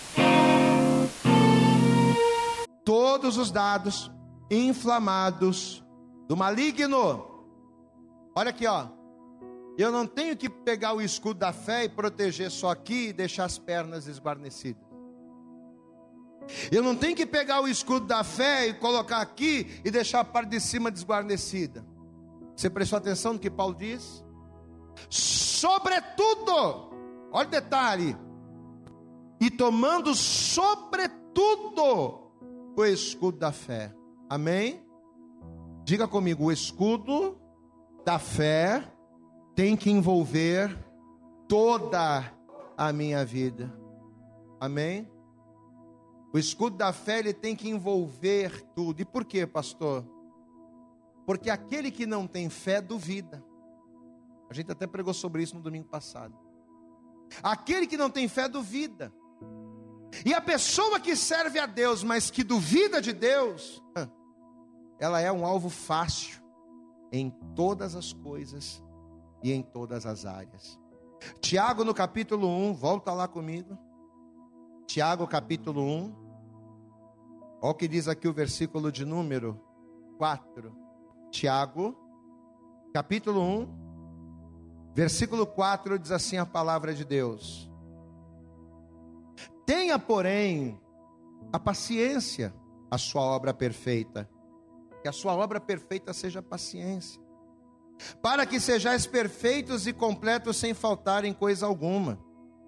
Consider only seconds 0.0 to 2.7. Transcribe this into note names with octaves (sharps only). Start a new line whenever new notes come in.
D3 A3 C4 D#4 F4
C3 F3 A#3 A4
A#4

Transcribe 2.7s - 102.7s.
todos os dados inflamados do maligno. Olha aqui, ó. Eu não tenho que pegar o escudo da fé e proteger só aqui e deixar as pernas esguarnecidas. Eu não tenho que pegar o escudo da fé e colocar aqui e deixar a parte de cima desguarnecida. Você prestou atenção no que Paulo diz? Sobretudo, olha o detalhe, e tomando sobretudo o escudo da fé. Amém? Diga comigo, o escudo da fé tem que envolver toda a minha vida. Amém? O escudo da fé ele tem que envolver tudo. E por quê, pastor? Porque aquele que não tem fé duvida. A gente até pregou sobre isso no domingo passado. Aquele que não tem fé duvida. E a pessoa que serve a Deus, mas que duvida de Deus, ela é um alvo fácil em todas as coisas e em todas as áreas. Tiago no capítulo 1, volta lá comigo. Tiago capítulo 1, Olha o que diz aqui o versículo de número 4. Tiago, capítulo 1, versículo 4 diz assim a palavra de Deus: Tenha, porém, a paciência, a sua obra perfeita, que a sua obra perfeita seja paciência, para que sejais perfeitos e completos sem faltar em coisa alguma.